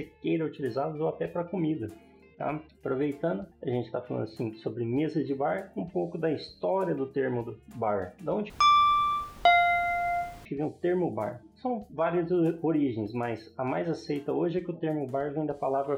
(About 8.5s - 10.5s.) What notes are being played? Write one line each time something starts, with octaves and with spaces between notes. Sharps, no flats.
D6
F5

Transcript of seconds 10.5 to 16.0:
que vem o termo bar? São várias origens, mas a mais aceita hoje é que o termo bar vem da palavra